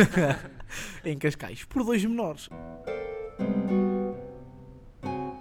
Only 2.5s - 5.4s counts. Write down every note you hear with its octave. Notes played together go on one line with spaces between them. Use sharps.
E2
A4 A#4 C5 D5 F5 G5
C3 G3 G#3 B3 C4
G3 B3 F#4
C3
C#3 C4 F#4 G#5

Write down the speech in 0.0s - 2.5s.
em Cascais por dois menores.